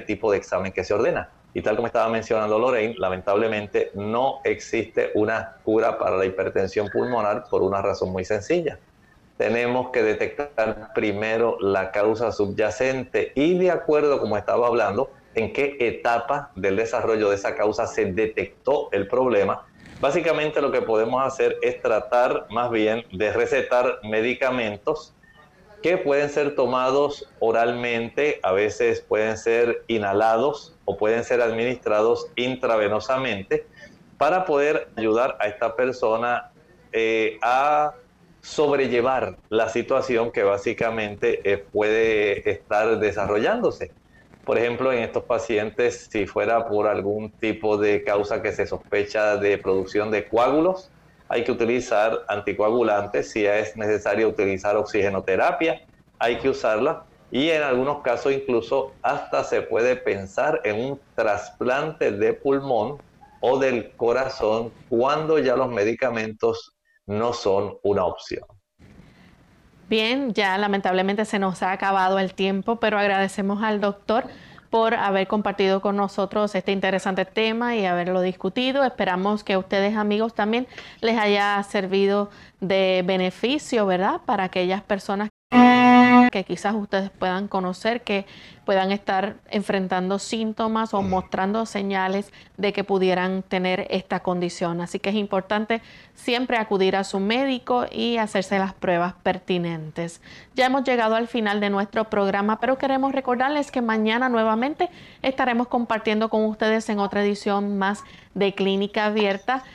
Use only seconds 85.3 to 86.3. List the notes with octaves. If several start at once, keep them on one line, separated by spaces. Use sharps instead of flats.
B3